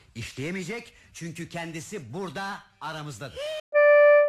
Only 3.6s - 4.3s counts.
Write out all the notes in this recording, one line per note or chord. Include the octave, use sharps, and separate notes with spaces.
D5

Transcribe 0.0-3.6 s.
İşleyemeyecek çünkü kendisi burada aramızdadır.